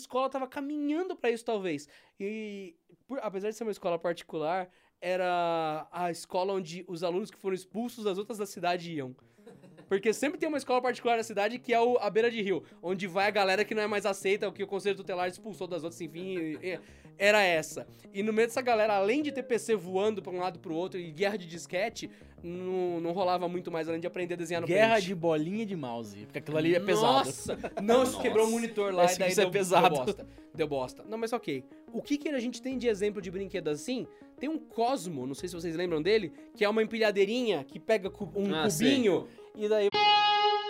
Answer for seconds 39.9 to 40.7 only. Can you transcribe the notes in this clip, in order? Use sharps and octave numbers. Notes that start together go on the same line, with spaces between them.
G#4